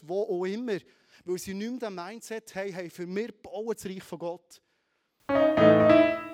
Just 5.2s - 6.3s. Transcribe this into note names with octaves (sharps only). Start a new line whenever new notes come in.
C#4
D#4
A2 E3 A3 D#4
D#4
E4